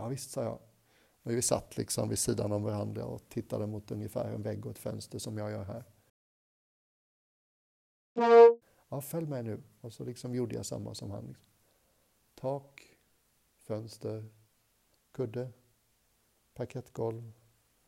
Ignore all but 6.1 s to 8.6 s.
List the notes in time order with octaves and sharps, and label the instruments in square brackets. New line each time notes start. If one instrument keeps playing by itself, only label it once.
[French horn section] A#3